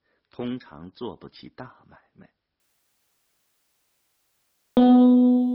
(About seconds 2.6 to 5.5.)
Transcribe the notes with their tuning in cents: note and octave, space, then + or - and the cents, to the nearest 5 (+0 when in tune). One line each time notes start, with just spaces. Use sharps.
B3 +10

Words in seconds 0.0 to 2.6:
通常做不起大买卖，